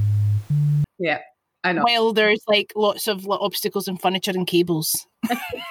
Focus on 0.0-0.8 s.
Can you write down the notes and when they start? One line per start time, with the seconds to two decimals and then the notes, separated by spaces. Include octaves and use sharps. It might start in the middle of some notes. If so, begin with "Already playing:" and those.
Already playing: G#2
0.50 D3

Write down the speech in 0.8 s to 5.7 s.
Yeah, I know. While there's like lots of like, obstacles and furniture and cables.